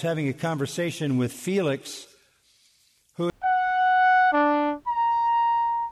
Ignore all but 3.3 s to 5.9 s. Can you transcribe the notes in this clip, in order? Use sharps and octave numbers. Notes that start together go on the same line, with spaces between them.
F#5
D4
A#5